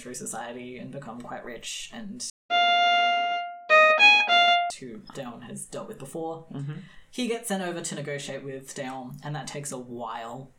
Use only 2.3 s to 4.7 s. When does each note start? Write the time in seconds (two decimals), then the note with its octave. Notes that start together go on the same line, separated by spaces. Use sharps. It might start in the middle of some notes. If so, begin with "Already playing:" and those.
2.51 F5
3.70 D#5
3.99 G#5
4.29 F5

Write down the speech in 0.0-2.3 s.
through society and become quite rich, and